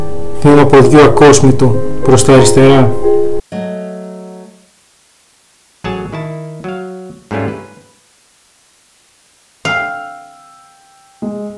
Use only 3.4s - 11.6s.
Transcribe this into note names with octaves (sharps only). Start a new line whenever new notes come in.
F#3 A3 D#5
A1 F#3 G#4 C#5 G#5 A5
D#3 E4 A5
F#3 F5
G#2 G3 A3 C#4 F4
B4
F5 G5 E6
G#3